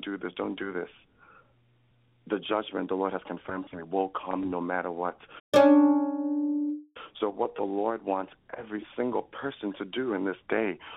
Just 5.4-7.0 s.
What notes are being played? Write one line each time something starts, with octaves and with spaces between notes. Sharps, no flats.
C#4 D4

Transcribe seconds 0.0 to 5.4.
do this, don't do this. The judgment the Lord has confirmed to me will come no matter what.